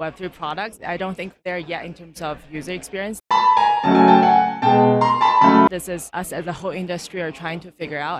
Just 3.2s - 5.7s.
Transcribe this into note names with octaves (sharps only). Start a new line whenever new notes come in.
A5 B5
G#5 A#5
C#3 F#3 A3 A5
G#5
G5 A5
F#5 G#5
B2 G#3 G5 A5
A#5 C6
A5 B5
C#3 F#3 A3 A5 B5